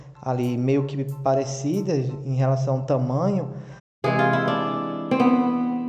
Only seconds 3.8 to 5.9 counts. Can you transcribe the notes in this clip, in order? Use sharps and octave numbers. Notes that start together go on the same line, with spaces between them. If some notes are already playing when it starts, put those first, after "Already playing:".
C3 E3 G#3 G#4
F4
E4
D4
C4
B3